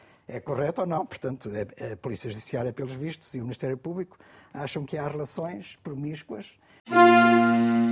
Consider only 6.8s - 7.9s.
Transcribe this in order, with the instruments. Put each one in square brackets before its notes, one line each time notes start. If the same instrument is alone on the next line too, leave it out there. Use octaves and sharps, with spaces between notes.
[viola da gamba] A#2 [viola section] F4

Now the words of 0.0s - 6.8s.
é correto ou não. Portanto, a, a Polícia Judiciária, pelos vistos, e o Ministério Público acham que há relações promíscuas